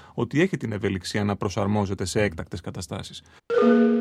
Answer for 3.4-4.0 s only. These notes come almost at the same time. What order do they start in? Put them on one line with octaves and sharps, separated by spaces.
A#4 B4 G#4 A#3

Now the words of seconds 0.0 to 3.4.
ότι έχει την ευελιξία να προσαρμόζεται σε έκτακτες καταστάσεις.